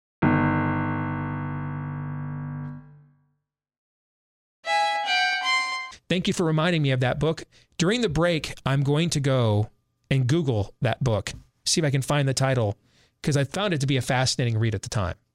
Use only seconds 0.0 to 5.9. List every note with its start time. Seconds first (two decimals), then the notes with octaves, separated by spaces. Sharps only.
0.22 G1 D#3
4.66 E5 G#5
5.05 F#5 G5
5.43 C6